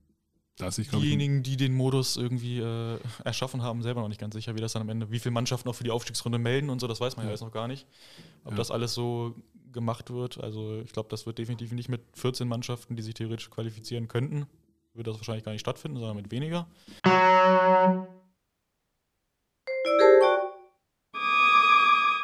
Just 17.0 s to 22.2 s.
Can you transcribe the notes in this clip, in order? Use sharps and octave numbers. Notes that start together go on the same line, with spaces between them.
F#3
C5
E4 D5 E6
G4 G#4 A#4 C5 A5
F#4 D5 G5 C#6
D6 D#6 G#6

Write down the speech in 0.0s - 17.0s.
Da ist sich, glaube ich, diejenigen, die den Modus irgendwie äh, erschaffen haben, selber noch nicht ganz sicher, wie das dann am Ende, wie viele Mannschaften auch für die Aufstiegsrunde melden und so, das weiß man ja, Ja. jetzt noch gar nicht. Ob Ja. das alles so gemacht wird, also ich glaube, das wird definitiv nicht mit 14 Mannschaften, die sich theoretisch qualifizieren könnten, wird das wahrscheinlich gar nicht stattfinden, sondern mit weniger.